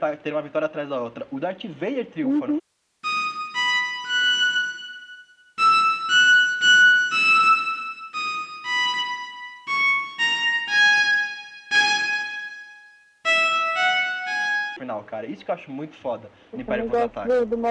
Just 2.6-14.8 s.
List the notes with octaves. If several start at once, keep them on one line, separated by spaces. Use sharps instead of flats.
D#6
B5
F#6
E6
F#6
F#6
E6
D#6
B5
C#6
A#5
G#5
G#5
E5
F#5
G#5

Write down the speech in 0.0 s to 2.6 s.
tá tendo uma vitória atrás da outra. O Darth Vader triunfa no Uhum.